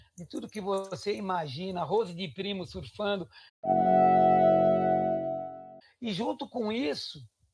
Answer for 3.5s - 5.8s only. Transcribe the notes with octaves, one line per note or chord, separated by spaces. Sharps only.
F#1 E5 F#5